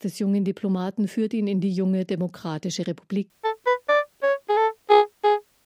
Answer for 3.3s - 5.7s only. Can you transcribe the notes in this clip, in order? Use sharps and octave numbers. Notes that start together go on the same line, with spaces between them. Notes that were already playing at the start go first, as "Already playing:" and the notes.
A4
B4
D5
C#5
G#4
A4
G#4
G#4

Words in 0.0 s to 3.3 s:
des jungen Diplomaten führt ihn in die junge Demokratische Republik